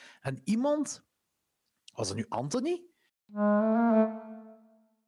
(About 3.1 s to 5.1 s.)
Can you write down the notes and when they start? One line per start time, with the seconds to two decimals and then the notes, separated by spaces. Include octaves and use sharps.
3.32 G#3
3.62 A3
3.76 A#3
3.91 A3